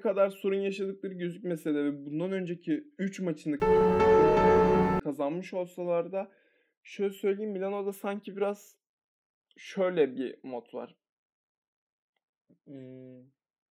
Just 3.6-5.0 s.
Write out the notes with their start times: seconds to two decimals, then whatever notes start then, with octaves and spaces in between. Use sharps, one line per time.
3.62 F#2 A4
3.81 F#2
3.99 F#3 A4
4.18 D#3
4.37 F#2 A4
4.56 F#2
4.75 F#3